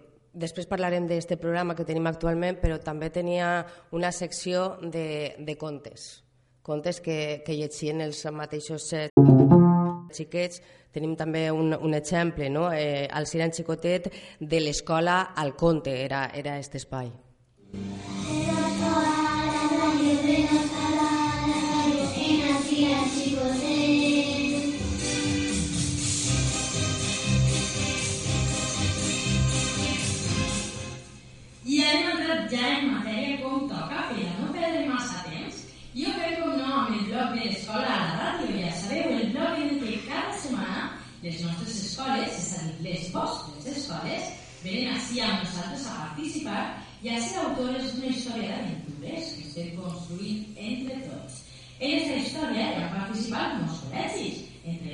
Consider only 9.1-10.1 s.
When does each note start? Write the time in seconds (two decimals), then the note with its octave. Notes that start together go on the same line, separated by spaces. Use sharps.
9.17 C#3
9.28 C3
9.40 C#3
9.51 F3